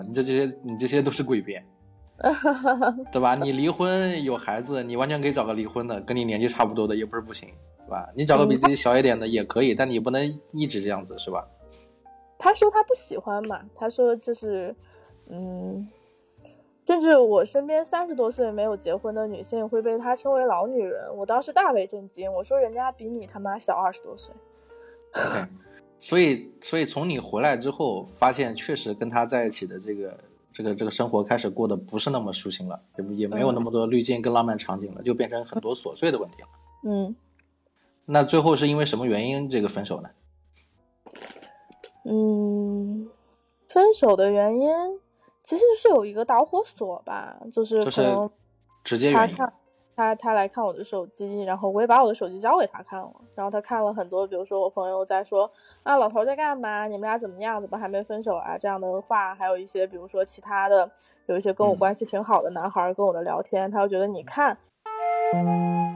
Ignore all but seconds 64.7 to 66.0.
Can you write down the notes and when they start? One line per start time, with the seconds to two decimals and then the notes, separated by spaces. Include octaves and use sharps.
64.86 A4
65.00 F5
65.33 F3
65.46 G#5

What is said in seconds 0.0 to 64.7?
你这这些你这些都是诡辩。对吧？你离婚有孩子，你完全可以找个离婚的，跟你年纪差不多的，也不是不行，是吧？你找个比自己小一点的也可以，但你不能一直这样子，是吧？他说他不喜欢嘛，他说就是，嗯，甚至我身边三十多岁没有结婚的女性会被他称为老女人，我当时大为震惊，我说人家比你他妈小二十多岁。所以所以从你回来之后，发现确实跟他在一起的这个。这个这个生活开始过得不是那么舒心了，也也没有那么多滤镜跟浪漫场景了，就变成很多琐碎的问题了。嗯，那最后是因为什么原因这个分手呢？嗯，分手的原因其实是有一个导火索吧，就是就是直接原因。他他来看我的手机，然后我也把我的手机交给他看了，然后他看了很多，比如说我朋友在说啊，老头在干嘛？你们俩怎么样？怎么还没分手啊？这样的话，还有一些比如说其他的，有一些跟我关系挺好的男孩跟我的聊天，他就觉得你看，